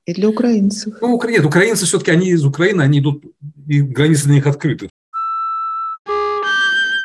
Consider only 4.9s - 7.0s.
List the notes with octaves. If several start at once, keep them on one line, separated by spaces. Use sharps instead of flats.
E6
G#4 D6
G6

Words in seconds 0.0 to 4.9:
И для украинцев. Ну, нет, украинцы все-таки, они из Украины, они идут, и границы для них открыты.